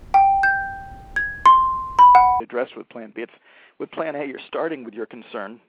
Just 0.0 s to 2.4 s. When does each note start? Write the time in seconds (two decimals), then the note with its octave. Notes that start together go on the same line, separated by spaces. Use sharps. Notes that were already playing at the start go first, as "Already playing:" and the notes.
0.14 G5
0.43 G6
1.16 G#6
1.46 C6
1.99 B5
2.15 F#5